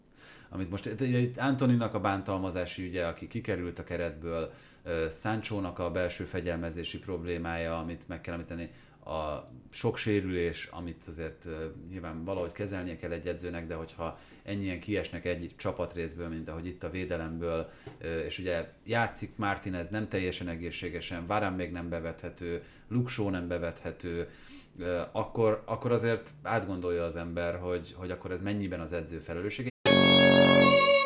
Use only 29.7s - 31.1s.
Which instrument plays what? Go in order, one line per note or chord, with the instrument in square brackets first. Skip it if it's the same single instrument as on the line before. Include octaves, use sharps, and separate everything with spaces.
[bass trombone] F#1 [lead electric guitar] C#5